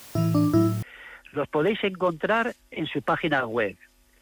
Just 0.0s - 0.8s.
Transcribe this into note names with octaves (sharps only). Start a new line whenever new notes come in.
A2 E3 E4
D4
A2 F#3 E4